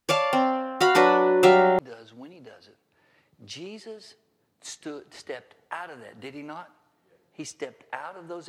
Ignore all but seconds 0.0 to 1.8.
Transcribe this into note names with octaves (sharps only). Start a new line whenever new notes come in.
C#5 D5 F5 A5
C4
F#4 F5 B5
F#3 D4 F#4 B4
F#3 G3 E5 F5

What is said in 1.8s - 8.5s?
does, when he does it. Jesus stood, stepped out of that, did he not? He stepped out of those